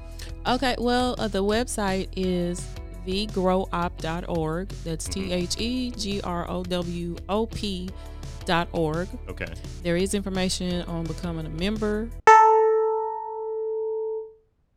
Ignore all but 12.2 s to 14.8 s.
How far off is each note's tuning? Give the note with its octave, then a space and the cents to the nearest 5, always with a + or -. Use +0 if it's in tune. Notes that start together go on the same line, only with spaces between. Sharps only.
A4 +0 A#5 -5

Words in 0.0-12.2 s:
Okay, well, uh, the website is thegrowop.org. That's T H E G R O W O P org. Okay. There is information on becoming a member.